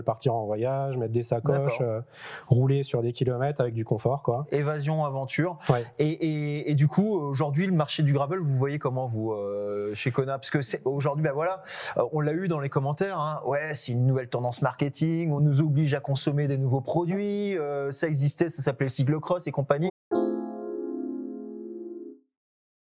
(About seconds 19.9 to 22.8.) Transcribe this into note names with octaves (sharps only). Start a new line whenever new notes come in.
A3 C4 D4 E4 F4 G#4